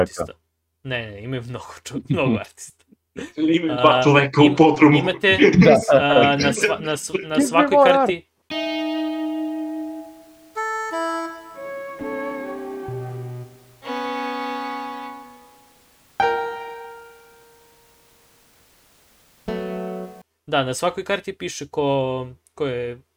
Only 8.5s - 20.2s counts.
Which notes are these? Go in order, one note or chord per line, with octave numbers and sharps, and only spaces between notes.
D#4 E5 G#5
A4
E4
C#5
C4 D4 A4 C#5
G4
B2
B3 C#4
A#4 G5
F#3 A3 B3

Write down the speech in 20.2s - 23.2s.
da, na svakoj karti piše ko, ko je